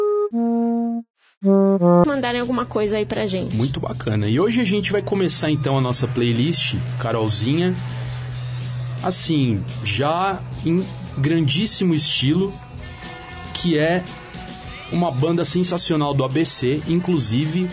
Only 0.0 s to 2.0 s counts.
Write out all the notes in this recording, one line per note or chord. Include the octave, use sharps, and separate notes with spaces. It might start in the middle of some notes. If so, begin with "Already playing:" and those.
Already playing: G#4
A#3
G3
F3